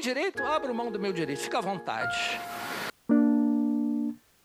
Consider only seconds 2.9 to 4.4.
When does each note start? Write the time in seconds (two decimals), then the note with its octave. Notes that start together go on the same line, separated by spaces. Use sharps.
3.09 A#3 D4